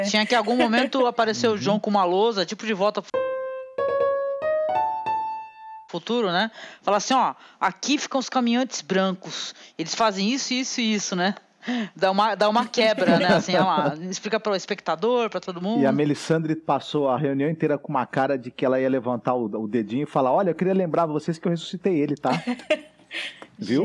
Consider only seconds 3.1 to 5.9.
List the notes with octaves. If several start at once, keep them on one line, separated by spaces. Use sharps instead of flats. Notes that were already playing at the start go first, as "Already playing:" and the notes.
C5
C#5
C#5
C#5
D#5
F#5
A5
A5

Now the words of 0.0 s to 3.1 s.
tinha que em algum momento aparecer o João com uma lousa, tipo de volta pro